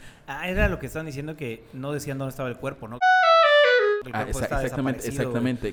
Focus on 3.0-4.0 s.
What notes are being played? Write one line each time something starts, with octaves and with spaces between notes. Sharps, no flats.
F#5
E5
D5
B4
G#4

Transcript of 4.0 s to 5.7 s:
Que el Ah, cuerpo exa- estaba exactamente, exactamente.